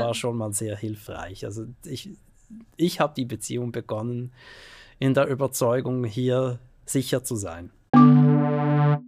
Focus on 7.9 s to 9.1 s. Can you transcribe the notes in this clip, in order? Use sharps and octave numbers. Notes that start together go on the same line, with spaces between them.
D3 B3 D6